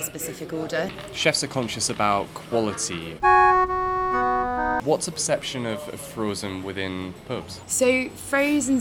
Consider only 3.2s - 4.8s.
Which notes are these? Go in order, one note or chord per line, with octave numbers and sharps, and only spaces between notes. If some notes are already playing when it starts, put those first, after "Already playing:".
F#4 G#5
F#4
B3 F#5
D#4